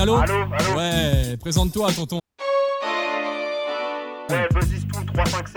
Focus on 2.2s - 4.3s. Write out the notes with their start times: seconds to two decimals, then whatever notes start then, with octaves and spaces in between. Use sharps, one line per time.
2.39 C#5 C#6
2.81 A3 D4 F4 A4 D#5 D#6
3.23 D5 D6
3.66 B3 D4 F#4 A4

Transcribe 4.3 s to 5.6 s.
Ouais, Buzzis Tool 357.